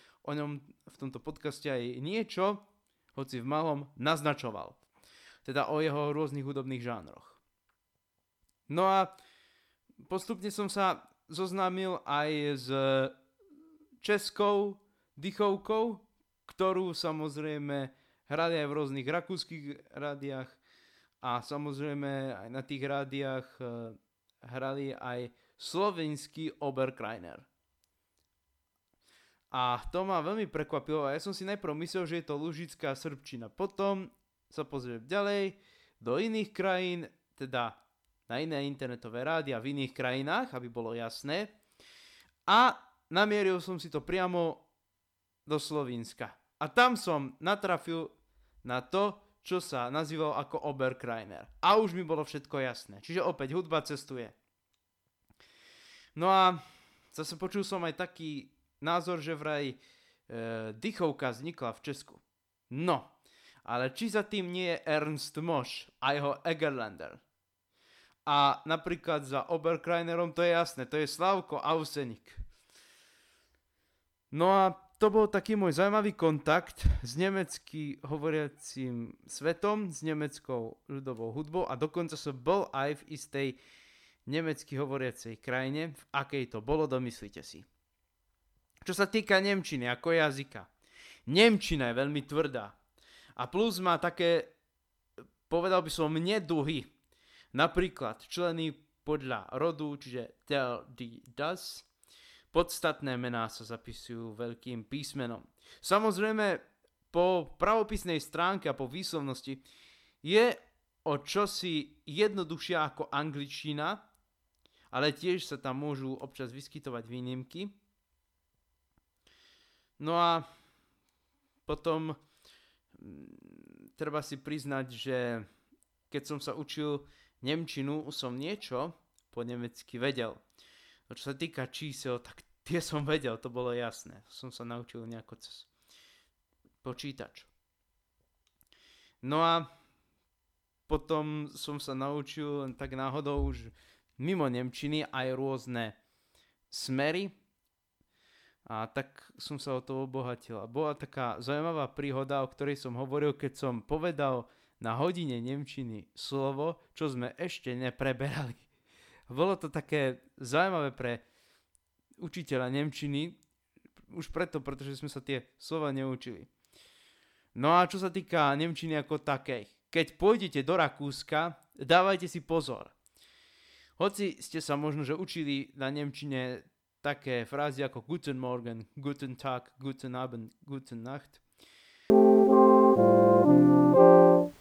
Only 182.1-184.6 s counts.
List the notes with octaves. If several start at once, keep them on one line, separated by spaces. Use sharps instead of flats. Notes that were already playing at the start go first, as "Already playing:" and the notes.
Already playing: A3 C4 G4
A3 C4 G4 C5
A2 G3 F4 C5
C3 F3 D4
F3 D4 G4 C5